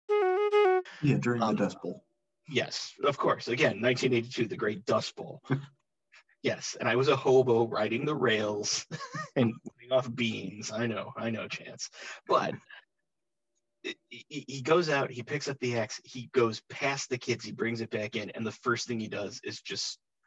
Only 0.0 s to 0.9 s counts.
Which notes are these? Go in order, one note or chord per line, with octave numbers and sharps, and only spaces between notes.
G#4
F#4
G#4
G#4
F#4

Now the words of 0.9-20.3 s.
yeah during Um, the dust bowl Yes, of course. Again, 1982, the Great Dust Bowl. yes, and I was a hobo riding the rails and moving off beans. I know, I know, Chance. But he, goes out, he picks up the axe, he goes past the kids, he brings it back in, and the first thing he does is just